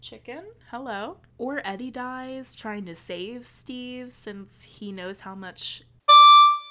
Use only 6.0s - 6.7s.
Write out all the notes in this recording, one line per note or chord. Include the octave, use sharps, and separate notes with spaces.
D6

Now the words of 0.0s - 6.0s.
Chicken, hello. Or Eddie dies trying to save Steve since he knows how much